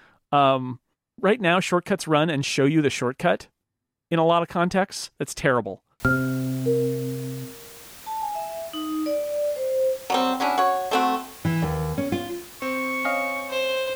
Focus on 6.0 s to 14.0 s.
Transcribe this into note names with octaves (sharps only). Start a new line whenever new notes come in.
C3 F6
A#4
A5
G#5
E5
D#4
D5
C5
F#3 G3 C4
C#4 D4 E4 F#4
F#4 C#5
A3 C4 F#4
E3
D#2
C#4
F4
C4 C#6
C#4 D#5 F5
C5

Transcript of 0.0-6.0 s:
Um, right now, shortcuts run and show you the shortcut in a lot of contexts. That's terrible.